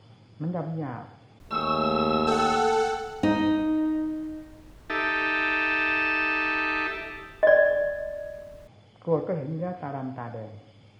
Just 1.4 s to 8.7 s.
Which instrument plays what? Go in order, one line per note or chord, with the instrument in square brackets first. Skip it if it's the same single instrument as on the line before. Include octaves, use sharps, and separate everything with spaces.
[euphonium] D#2 [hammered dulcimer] A3 G#4 C#6 [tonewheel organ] E6
[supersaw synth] A4 F#5 [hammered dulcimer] G5
[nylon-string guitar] D#4
[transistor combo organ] D#4 G4 A4 E5 A5
[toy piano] D5 D#5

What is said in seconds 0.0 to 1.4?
มันหยาบหยาบ